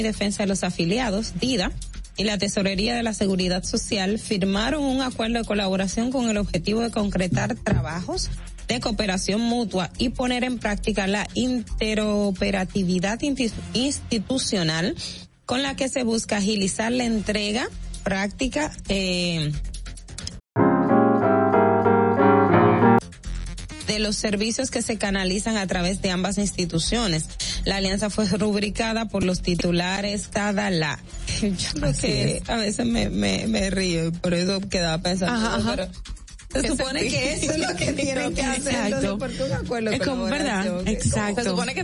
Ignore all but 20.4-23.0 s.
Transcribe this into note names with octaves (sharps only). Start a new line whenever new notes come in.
C#2 C#3 F3 G#3 C4
A#2 G#3 C#4 G4
G#2 G3 C4 E4
G#2 G3 A#3 E4 G#4
G#2 G3 A#3
G#2 G3 C#4
A#1 G#2 F3
A#2 G3 A#3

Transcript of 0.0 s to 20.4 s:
Defensa de los Afiliados, DIDA, y la Tesorería de la Seguridad Social firmaron un acuerdo de colaboración con el objetivo de concretar trabajos de cooperación mutua y poner en práctica la interoperatividad institucional con la que se busca agilizar la entrega práctica eh,